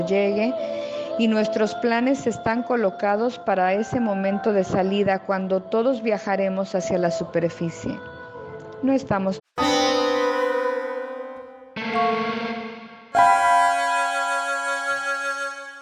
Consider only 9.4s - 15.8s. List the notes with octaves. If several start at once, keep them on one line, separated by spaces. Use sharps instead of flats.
B3 C4 D4 B4 A5 D#6
A3 A#3
A4 F5 C#6
C#4 F5 G5 B5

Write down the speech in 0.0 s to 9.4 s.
llegue y nuestros planes están colocados para ese momento de salida cuando todos viajaremos hacia la superficie. No estamos